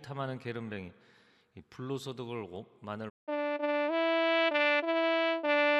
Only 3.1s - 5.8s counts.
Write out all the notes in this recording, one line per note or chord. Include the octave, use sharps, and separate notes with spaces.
D4
D4
E4
D4
E4
D4